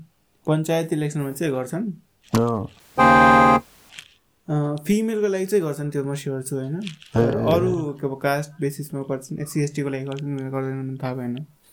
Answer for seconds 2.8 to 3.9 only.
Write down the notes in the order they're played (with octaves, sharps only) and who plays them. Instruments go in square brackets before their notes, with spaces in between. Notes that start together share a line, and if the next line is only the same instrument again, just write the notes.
[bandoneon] D#2 C#3 G#4 C5 G5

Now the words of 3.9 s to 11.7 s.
फिमेलको लागि चाहिँ गर्छन् त्यो म स्योर छु होइन? अरू के अब कास्ट बेसिसमा गर्छन् एससी एसटीको लागि गर्छन् गर्दैनन् भने थाहा भएन।